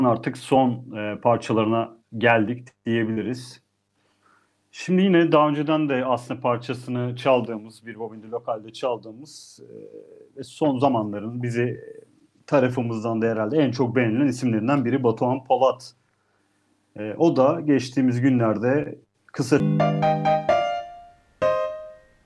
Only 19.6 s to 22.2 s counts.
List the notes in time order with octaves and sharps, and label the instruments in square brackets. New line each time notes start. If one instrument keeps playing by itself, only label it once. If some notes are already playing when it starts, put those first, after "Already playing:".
Already playing: [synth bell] D#3 G#3 D4 G4 B4
[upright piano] D5 F5
D#5 G5
D#5 G5
D5 F5
C5 D#5